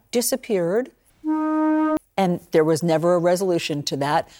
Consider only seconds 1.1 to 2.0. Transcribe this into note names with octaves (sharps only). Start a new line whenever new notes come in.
D#4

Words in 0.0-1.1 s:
disappeared